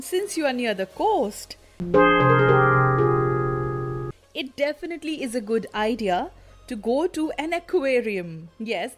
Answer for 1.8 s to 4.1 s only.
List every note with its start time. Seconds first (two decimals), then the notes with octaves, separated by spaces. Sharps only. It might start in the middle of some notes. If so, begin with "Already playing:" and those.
Already playing: F3
1.94 D4 G#4 C5
2.20 C3 C5
2.29 A#4
2.39 G#4
2.47 C3 G4 A#4
2.73 C3
2.98 A#2 F4 G#4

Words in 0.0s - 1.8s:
since you are near the coast,